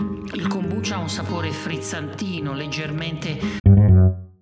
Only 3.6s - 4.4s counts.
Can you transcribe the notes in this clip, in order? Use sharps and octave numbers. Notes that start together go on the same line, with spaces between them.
G2
G#2
F#2